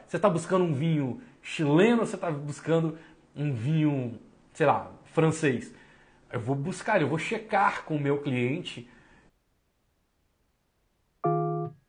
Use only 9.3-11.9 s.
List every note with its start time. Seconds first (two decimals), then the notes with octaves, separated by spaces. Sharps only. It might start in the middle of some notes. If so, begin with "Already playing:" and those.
11.24 D#3 F4 G#4 F5 D6